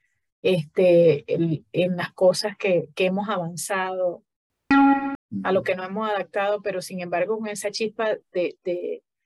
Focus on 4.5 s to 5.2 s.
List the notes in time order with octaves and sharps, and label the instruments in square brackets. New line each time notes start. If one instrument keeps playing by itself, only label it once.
[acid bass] C#4